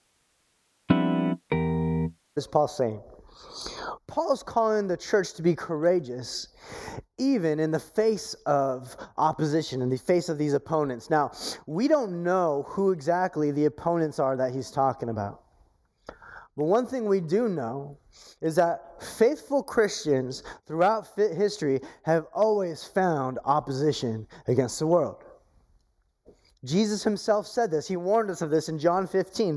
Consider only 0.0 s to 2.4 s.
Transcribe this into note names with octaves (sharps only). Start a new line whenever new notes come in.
F3 G3 B3 C4 D4 E4
E2 G4 A#4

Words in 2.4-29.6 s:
is Paul saying? Paul's calling the church to be courageous, even in the face of opposition, in the face of these opponents. Now, we don't know who exactly the opponents are that he's talking about. But one thing we do know is that faithful Christians throughout history have always found opposition against the world. Jesus himself said this. He warned us of this in John 15.